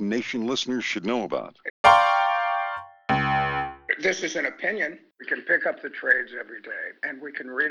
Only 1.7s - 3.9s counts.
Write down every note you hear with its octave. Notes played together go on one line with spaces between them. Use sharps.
D5 F5 G5 A#5 C6 C#6
C#2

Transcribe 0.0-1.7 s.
Nation listeners should know about?